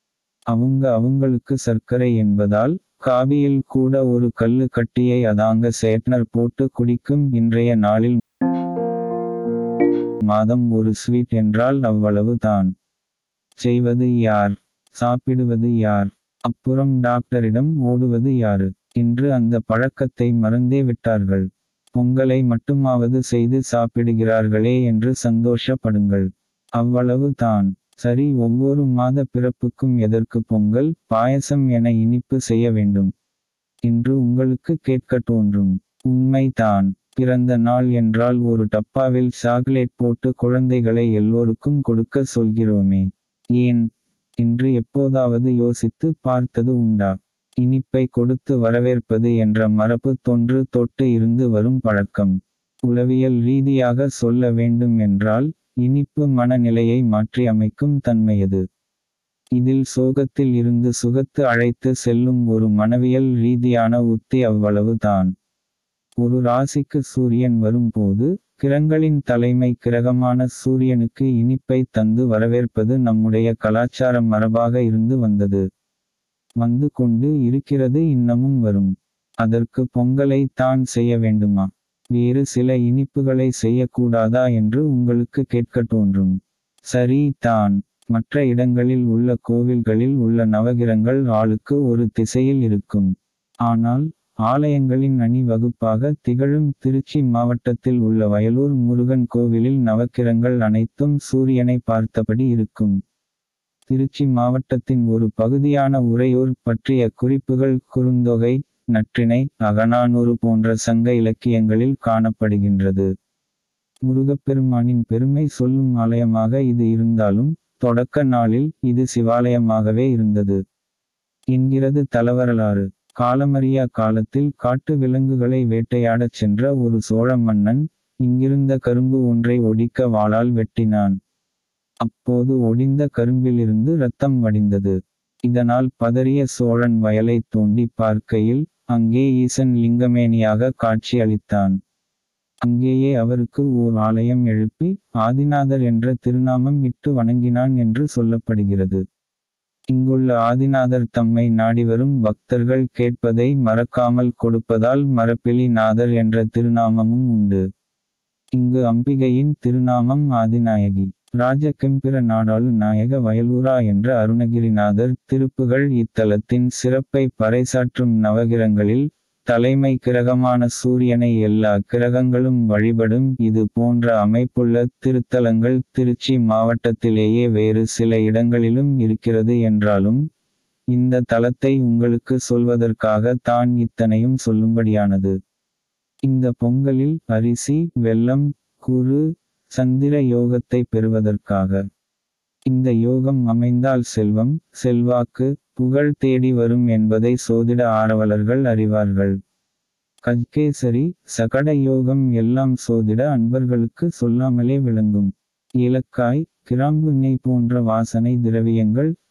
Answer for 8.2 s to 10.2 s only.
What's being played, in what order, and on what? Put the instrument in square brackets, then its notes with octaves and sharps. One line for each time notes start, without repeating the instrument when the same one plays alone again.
[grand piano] F3 [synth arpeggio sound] C4
[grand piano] A#3
F4
A#2
[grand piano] A#3 [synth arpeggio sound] D4 F4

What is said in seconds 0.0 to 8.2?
அவங்க அவங்களுக்கு சர்க்கரை என்பதால் காபியில் கூட ஒரு கல்லு கட்டியை அதாங்க சேட்னர் போட்டு குடிக்கும் இன்றைய நாளில்